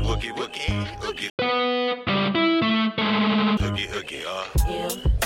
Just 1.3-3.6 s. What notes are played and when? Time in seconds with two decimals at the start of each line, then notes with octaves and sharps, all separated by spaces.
1.39 B4 F#5
2.07 C#2 G3
2.35 E4
2.62 A3
2.98 G#3 A3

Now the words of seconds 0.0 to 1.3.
boogie, boogie, oogie,